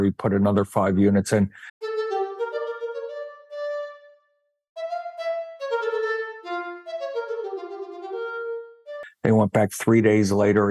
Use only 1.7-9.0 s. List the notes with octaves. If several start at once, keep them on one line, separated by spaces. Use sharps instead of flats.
A4
A4
G4
A#4
D5
A#4
A#4
C#5
D5
D5
E5
F5
E5
C#5
A#4
A4
A4
A4
F4
E5
C#5
A#4
A4
G4
F4
G4
F4
F4
G4
A#4
D5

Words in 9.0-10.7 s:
They went back three days later.